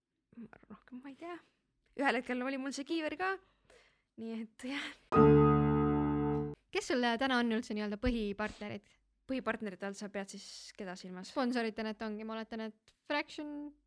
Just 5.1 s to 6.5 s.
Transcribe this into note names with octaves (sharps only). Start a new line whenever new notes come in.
D2 A4 D#6